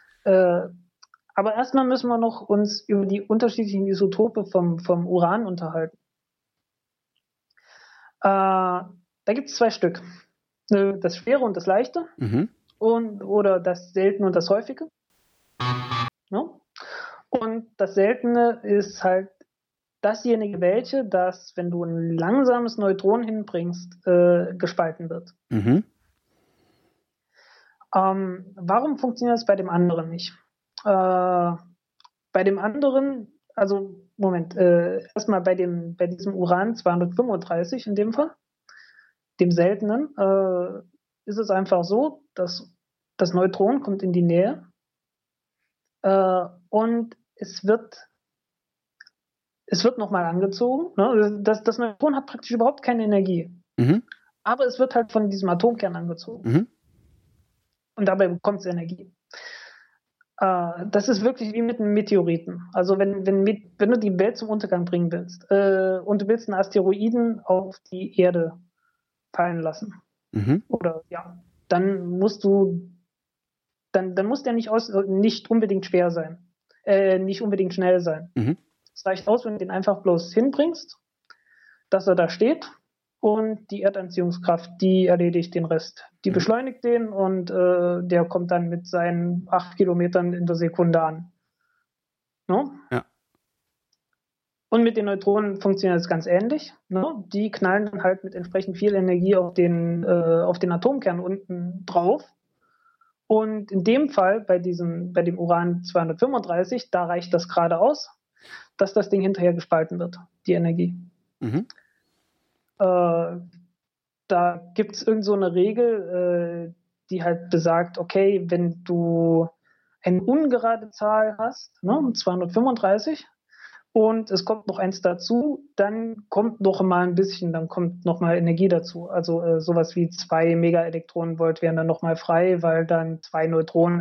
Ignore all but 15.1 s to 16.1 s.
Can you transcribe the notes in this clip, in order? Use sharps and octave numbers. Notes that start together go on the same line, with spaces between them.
B2
A#2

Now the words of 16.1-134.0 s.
Ne? Und das Seltene ist halt dasjenige welche, das, wenn du ein langsames Neutron hinbringst, äh, gespalten wird. Mhm. Ähm, warum funktioniert das bei dem anderen nicht? Äh, bei dem anderen, also Moment, äh, erstmal bei dem, bei diesem Uran 235 in dem Fall, dem seltenen, äh, ist es einfach so, dass das Neutron kommt in die Nähe äh, und es wird es wird nochmal angezogen. Ne? Das, das Neutron hat praktisch überhaupt keine Energie. Mhm. Aber es wird halt von diesem Atomkern angezogen. Mhm. Und dabei bekommt es Energie. Äh, das ist wirklich wie mit einem Meteoriten. Also wenn, wenn, wenn du die Welt zum Untergang bringen willst äh, und du willst einen Asteroiden auf die Erde fallen lassen, mhm. oder ja, dann musst du, dann, dann muss der nicht, aus, nicht unbedingt schwer sein, äh, nicht unbedingt schnell sein. Mhm. Es reicht aus, wenn du den einfach bloß hinbringst, dass er da steht und die Erdanziehungskraft, die erledigt den Rest. Die mhm. beschleunigt den und äh, der kommt dann mit seinen acht Kilometern in der Sekunde an. No? Ja. Und mit den Neutronen funktioniert es ganz ähnlich. Ne? Die knallen dann halt mit entsprechend viel Energie auf den, äh, auf den Atomkern unten drauf. Und in dem Fall, bei diesem, bei dem Uran 235, da reicht das gerade aus dass das Ding hinterher gespalten wird, die Energie. Mhm. Äh, da gibt es irgend so eine Regel, äh, die halt besagt, okay, wenn du eine ungerade Zahl hast, ne, 235, und es kommt noch eins dazu, dann kommt noch mal ein bisschen, dann kommt noch mal Energie dazu. Also äh, sowas wie zwei Megaelektronenvolt wären dann noch mal frei, weil dann zwei Neutronen